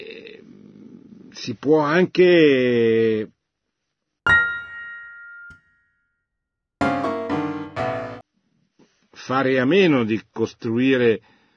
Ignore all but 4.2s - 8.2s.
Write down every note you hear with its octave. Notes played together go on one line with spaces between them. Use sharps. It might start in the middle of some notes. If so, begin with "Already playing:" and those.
F6 A#6
G2 C#3 C4 C#4 F5 F6
A#3 E4 C#6
G2 D3 D#3
A1 B2 E5